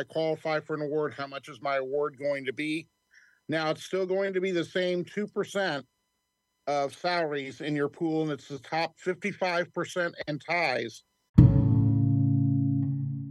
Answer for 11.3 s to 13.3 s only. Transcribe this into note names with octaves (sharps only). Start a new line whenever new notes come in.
A2 C#3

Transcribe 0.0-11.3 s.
qualify for an award? How much is my award going to be? Now, it's still going to be the same two percent of salaries in your pool, and it's the top fifty-five percent and ties